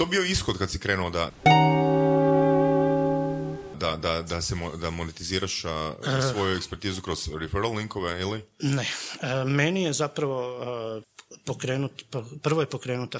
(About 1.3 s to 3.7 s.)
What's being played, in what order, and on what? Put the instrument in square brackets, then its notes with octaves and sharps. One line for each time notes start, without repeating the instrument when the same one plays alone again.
[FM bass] D#3 [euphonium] C#4 [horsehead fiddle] G4 [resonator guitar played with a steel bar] F#5 A#5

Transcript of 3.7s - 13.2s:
da, da, da, se mo- da monetiziraš a, E. svoju ekspertizu kroz referral linkove ili? Ne. E, meni je zapravo e, pokrenut, po- prvo je pokrenuta